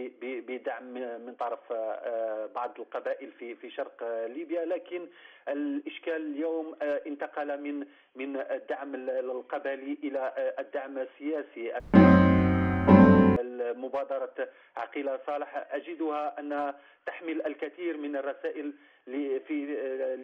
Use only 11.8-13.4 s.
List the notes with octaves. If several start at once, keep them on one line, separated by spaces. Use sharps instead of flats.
F#2 F#3 C4 D#4
G2 F#3 A3 C4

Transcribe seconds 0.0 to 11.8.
بدعم من طرف بعض القبائل في في شرق ليبيا. لكن الإشكال اليوم انتقل من من الدعم القبلي إلى الدعم السياسي.